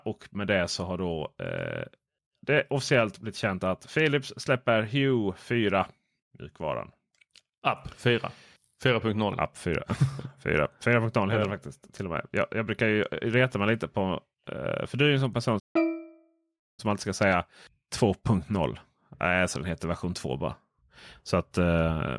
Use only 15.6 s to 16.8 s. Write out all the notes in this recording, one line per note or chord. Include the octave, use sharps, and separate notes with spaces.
E4 D#5 E5 D7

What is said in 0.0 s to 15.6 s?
Och med det så har då eh, det officiellt blivit känt att Philips släpper Hue 4. Mjukvaran. App 4. 4.0. App 4. 4.0 heter det faktiskt. Till och med. Jag, jag brukar ju reta mig lite på. Eh, för du är en sån person